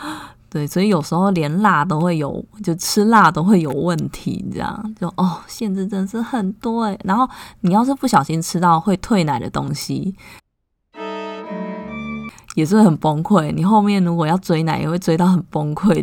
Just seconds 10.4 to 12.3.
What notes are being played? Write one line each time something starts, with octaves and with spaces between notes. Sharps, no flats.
G3 D#4 A4 E5
F#3 G3 A3 D#4 E4
D2 D6